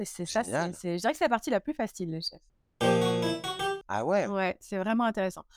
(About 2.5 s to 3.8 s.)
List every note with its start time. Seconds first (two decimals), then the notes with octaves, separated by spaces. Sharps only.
2.81 A#2 F3 G4
3.02 F#4
3.23 E4
3.44 F#4
3.60 G4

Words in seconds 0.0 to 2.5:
Et c'est ça, c'est, je dirais que c'est la partie la plus facile, les chefs.